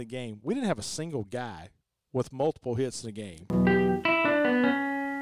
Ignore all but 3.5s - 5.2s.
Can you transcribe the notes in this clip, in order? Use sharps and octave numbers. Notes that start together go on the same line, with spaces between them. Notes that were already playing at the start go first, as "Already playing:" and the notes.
Already playing: E2 B2 F#3 B3
G4
E4
D4
B3
C#4